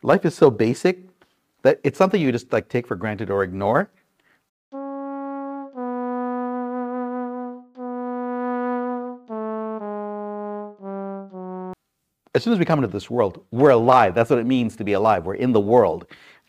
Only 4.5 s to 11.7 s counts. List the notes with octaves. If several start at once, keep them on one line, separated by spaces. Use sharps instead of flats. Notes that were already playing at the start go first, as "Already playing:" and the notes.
C#4
B3
B3
A3
G#3
G3
F#3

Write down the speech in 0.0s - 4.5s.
Life is so basic that it's something you just like take for granted or ignore.